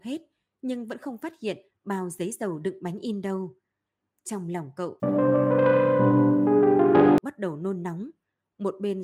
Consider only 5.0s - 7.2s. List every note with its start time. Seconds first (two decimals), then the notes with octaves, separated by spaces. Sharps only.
5.02 C3 G3 B3 D4 D5
5.18 C5
5.34 D5
5.51 B4
5.59 C5
5.66 B4
5.99 B2 G3 B3 D4
6.47 G#4
6.63 G4
6.79 F4
6.95 D3 G3 B3 D4 G#4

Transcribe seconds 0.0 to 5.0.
hết, nhưng vẫn không phát hiện bao giấy dầu đựng bánh in đâu. Trong lòng cậu